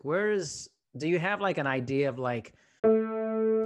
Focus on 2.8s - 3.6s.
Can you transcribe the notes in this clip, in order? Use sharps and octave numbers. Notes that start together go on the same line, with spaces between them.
A3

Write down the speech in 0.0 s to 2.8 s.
Where is do you have like an idea of like